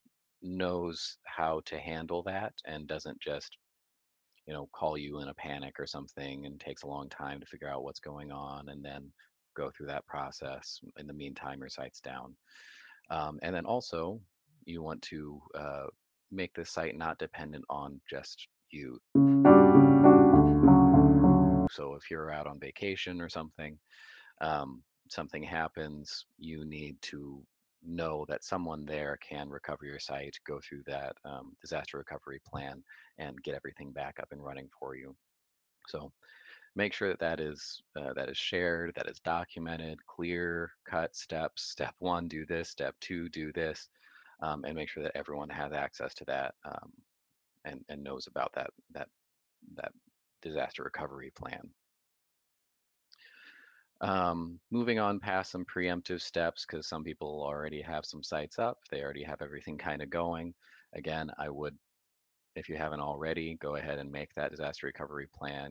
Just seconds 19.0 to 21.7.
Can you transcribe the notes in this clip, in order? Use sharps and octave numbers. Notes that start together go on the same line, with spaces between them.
C#3
G3 D4 F#4
C#3
G3 D4 F#4
D2
C#3 F#3
D2
C#3 F#3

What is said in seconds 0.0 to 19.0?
knows how to handle that and doesn't just you know call you in a panic or something and takes a long time to figure out what's going on and then go through that process in the meantime your site's down. Um, and then also you want to uh, make the site not dependent on just you.